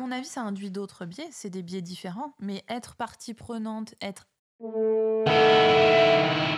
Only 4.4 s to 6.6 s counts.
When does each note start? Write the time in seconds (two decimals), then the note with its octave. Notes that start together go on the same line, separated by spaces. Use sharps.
4.62 A3
5.27 D#3 E4 A4 E5 F#5